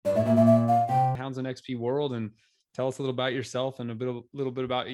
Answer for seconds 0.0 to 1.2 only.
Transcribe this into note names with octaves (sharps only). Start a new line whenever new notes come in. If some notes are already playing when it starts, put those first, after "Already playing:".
G2 D5
A2 E5
A#2 E5
A#2 E5
E5
F5
C3 G5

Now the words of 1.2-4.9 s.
Houndsman XP world and tell us a little about yourself and a bit, a little bit about